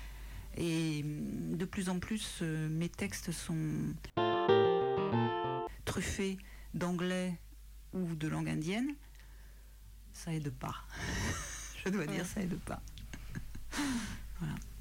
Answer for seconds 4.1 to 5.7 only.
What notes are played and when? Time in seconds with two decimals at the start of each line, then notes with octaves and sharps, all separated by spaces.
4.17 A2 F4 A4
4.33 G3
4.49 A2 G4 A#4
4.65 F3
4.81 C3
4.97 D#3 G3
5.12 A#2 F4 A4
5.29 F3
5.44 C3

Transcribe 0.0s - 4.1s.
Et hum, de plus en plus, mes textes sont